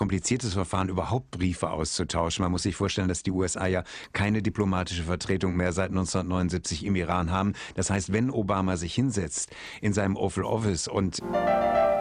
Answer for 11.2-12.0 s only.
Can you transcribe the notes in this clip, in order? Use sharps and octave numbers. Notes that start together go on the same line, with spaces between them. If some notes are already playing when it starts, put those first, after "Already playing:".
Already playing: C2 A#2 F3
D5 F5
E5 G5
D5 F5
E5 G5